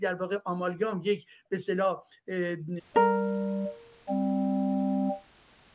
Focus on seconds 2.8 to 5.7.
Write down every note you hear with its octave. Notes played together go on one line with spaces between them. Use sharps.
G3 A#4
G3 C4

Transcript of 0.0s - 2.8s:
در واقع آمالگام یک به صلاح